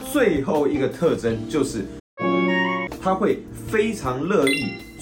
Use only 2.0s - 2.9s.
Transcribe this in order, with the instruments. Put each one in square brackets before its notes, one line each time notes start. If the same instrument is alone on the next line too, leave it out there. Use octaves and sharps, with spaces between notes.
[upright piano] A#2 F#3 C#4 [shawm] C#5
[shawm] A#5
C#6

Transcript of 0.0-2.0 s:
最后一个特征就是